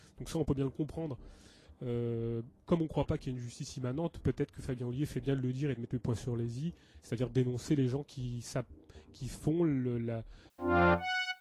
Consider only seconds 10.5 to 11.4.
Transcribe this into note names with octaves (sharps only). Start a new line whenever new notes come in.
F2 C4 D4 F4
F#5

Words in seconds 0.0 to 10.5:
Donc ça, on peut bien le comprendre. Euh, comme on ne croit pas qu'il y ait une justice immanente, peut-être que Fabien Ollier fait bien de le dire et de mettre le point sur les i, c'est-à-dire dénoncer les gens qui, font la,